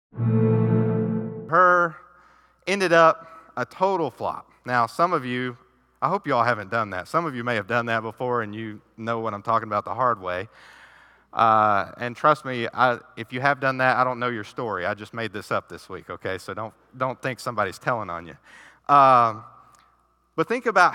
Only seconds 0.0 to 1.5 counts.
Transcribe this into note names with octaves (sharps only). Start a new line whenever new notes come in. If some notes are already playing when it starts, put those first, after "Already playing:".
A#2 D3 E3 F3 A3